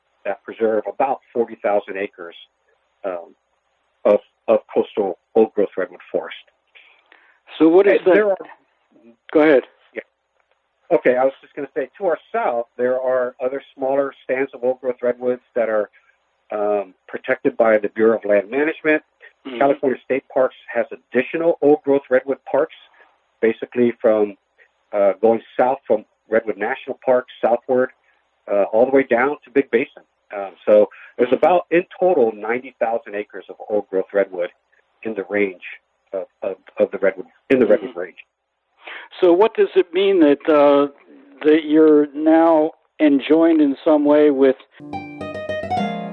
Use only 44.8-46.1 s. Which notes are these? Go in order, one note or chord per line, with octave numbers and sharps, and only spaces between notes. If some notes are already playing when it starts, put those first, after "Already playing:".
Already playing: D3 F3
G5
D#5
D#5
D#5
E5
F#5
A#2 F3 G#3 C#4 F5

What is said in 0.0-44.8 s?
that preserve about 40,000 acres um, of of coastal old growth redwood forest. So what is that? Are, Go ahead. Yeah. Okay, I was just going to say to our south there are other smaller stands of old growth redwoods that are um, protected by the Bureau of Land Management Mm-hmm. California State Parks has additional old growth redwood parks, basically from uh, going south from Redwood National Park southward uh, all the way down to Big Basin. Um, so there's mm-hmm. about in total 90,000 acres of old growth redwood in the range of, of, of the redwood in the redwood mm-hmm. range. So what does it mean that uh, that you're now enjoined in some way with